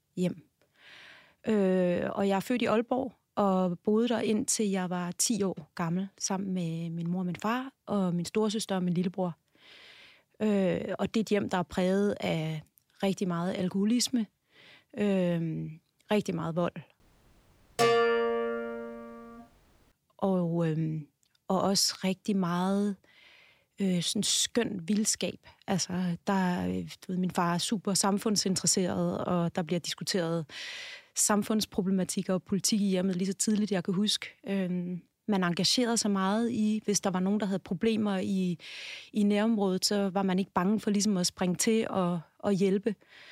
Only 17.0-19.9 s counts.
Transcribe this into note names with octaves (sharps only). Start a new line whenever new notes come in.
A#3 D5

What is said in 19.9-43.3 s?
og, øh, og også rigtig meget øh, sådan skøn vildskab. Altså, der, du ved, min far er super samfundsinteresseret, og der bliver diskuteret samfundsproblematikker og politik i hjemmet lige så tidligt, jeg kan huske. Øh, man engagerede sig meget i, hvis der var nogen, der havde problemer i, i nærområdet, så var man ikke bange for ligesom at springe til og, og hjælpe.